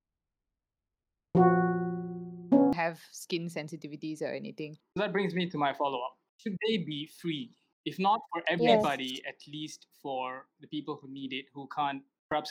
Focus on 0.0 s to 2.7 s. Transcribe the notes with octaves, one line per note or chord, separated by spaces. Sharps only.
F3 F#4
B3 C#4 D4